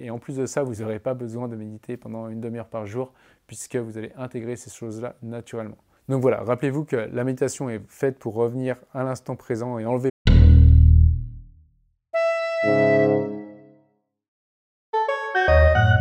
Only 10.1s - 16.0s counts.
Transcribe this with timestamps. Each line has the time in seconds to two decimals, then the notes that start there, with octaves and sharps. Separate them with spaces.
10.27 D#1
12.14 E5
12.65 G#2 C#3
14.94 A4
15.08 C#5
15.35 F#4 G6
15.48 D#2 C#5 D#5
15.75 F#2 A2 F#5 F#6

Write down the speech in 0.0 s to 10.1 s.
Et en plus de ça, vous n'aurez pas besoin de méditer pendant une demi-heure par jour, puisque vous allez intégrer ces choses-là naturellement. Donc voilà, rappelez-vous que la méditation est faite pour revenir à l'instant présent et enlever